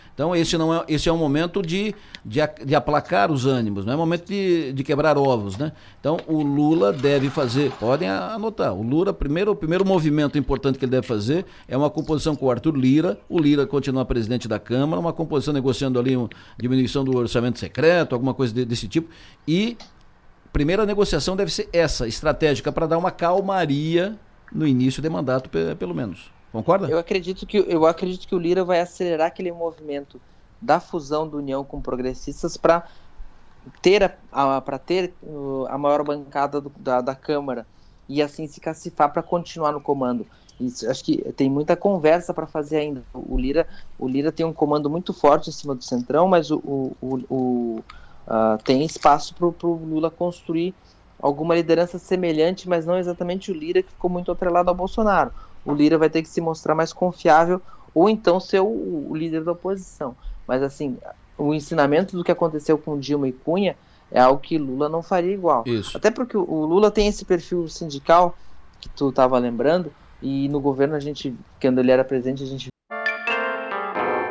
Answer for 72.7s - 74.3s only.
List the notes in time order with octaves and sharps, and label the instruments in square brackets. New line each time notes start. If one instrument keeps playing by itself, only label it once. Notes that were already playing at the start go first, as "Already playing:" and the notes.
[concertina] A3 D5 F5
[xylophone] A6 D7
[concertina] A3 C4 [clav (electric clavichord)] A#3 C5 [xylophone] E7 F7
[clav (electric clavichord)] G3 [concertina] G#4
[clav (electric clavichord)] F2 G#2 B2 [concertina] A4 G5 C6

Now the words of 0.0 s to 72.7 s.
Então esse não é, esse é um momento de, de, de aplacar os ânimos, não é momento de, de quebrar ovos, né? Então o Lula deve fazer, podem anotar, o Lula, primeiro, o primeiro movimento importante que ele deve fazer é uma composição com o Arthur Lira, o Lira continua presidente da Câmara, uma composição negociando ali uma diminuição do orçamento secreto, alguma coisa de, desse tipo, e primeira negociação deve ser essa, estratégica, para dar uma calmaria no início de mandato, pelo menos. Concorda? Eu acredito que eu acredito que o Lira vai acelerar aquele movimento da fusão do União com progressistas para ter a, para ter a maior bancada do, da, da Câmara e assim se cacifar para continuar no comando. Isso, acho que tem muita conversa para fazer ainda. O Lira, o Lira tem um comando muito forte em cima do centrão, mas o, o, o, o uh, tem espaço para o Lula construir alguma liderança semelhante, mas não exatamente o Lira que ficou muito atrelado ao Bolsonaro. O Lira vai ter que se mostrar mais confiável ou então ser o, o líder da oposição. Mas assim, o ensinamento do que aconteceu com Dilma e Cunha é algo que Lula não faria igual. Isso. Até porque o Lula tem esse perfil sindical que tu estava lembrando, e no governo a gente, quando ele era presidente, a gente